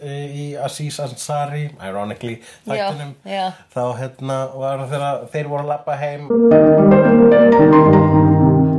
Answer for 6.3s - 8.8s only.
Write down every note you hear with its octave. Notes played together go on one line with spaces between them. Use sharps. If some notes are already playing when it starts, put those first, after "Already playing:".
Already playing: A#3
D#3 D#5
G3
C5
A#3
A#3 D5
A#5
D#3
C6
G2
A#5
D#3
C3